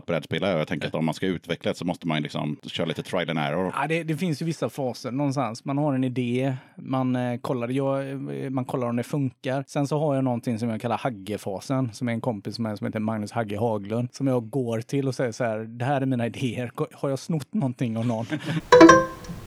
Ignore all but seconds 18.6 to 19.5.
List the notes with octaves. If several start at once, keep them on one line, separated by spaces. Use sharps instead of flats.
B4
E4
C5